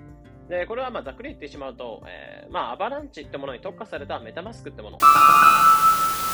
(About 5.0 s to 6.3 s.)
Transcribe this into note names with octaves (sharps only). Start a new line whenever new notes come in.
D6 E6
D#6 F6
D#6 F6
E6 F#6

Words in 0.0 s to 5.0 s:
で、これはまあざっくり言ってしまうと、えー、まあアバランチってものに特化されたメタマスクってもの。